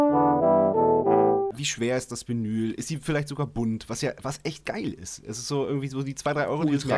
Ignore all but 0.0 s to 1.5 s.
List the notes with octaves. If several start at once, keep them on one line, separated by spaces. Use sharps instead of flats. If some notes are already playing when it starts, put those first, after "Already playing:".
Already playing: D4
E2 D3 B3
G2 E3 G3 B3 E4
E2 B2 A3 A4
A2 E3 B3 G4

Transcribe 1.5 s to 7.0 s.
wie, wie schwer ist das Vinyl? Ist sie vielleicht sogar bunt? Was ja, was echt geil ist. Es ist so irgendwie so die zwei, drei Euro, die es Ultra.